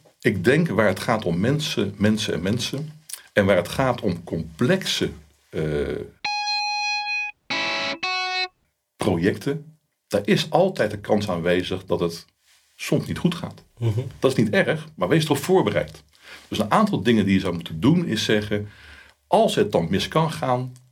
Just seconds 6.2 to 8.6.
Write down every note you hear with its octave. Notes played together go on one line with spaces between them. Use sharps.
G#5
C#4 E4
F#4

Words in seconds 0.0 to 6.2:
ik denk waar het gaat om mensen, mensen en mensen, en waar het gaat om complexe uh,